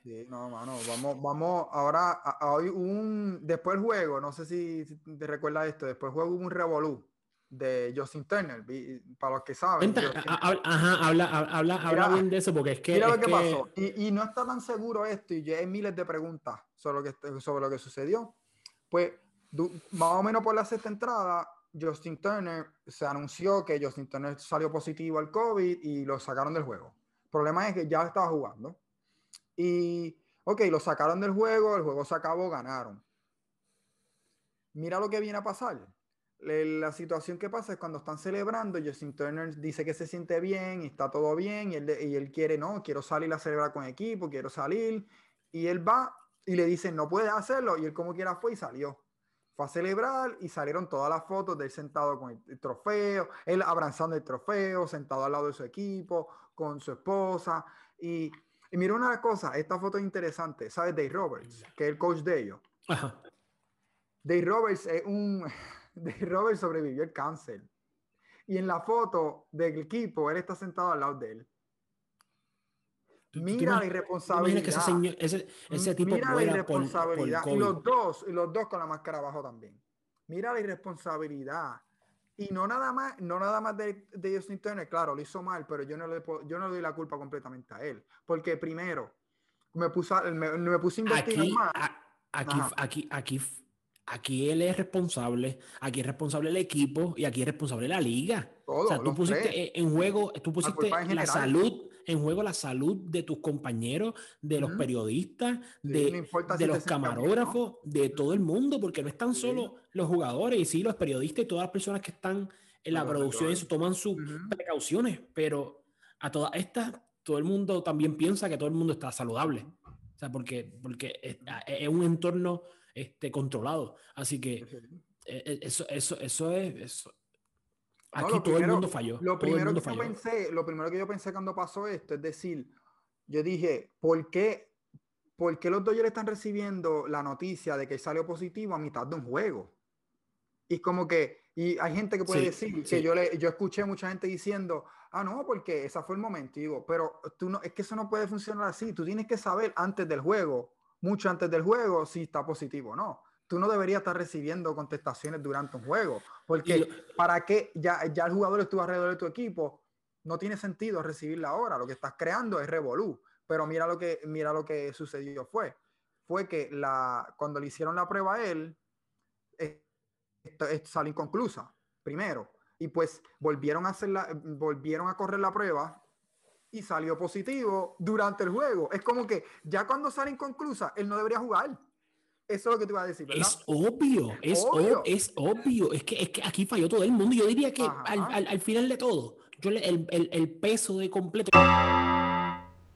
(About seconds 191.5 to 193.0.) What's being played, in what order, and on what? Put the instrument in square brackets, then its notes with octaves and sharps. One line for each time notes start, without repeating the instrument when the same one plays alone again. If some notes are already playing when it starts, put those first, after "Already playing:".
[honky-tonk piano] F2 C#5 D6 E7